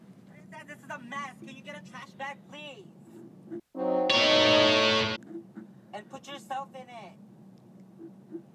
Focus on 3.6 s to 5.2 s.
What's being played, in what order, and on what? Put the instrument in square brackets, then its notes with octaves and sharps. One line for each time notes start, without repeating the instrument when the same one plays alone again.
[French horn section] F#3 C4 D#4
[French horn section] B2 D#4 [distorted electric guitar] A3 C#5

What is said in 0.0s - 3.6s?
Princess, this is a mess. Can you get a trash bag, please?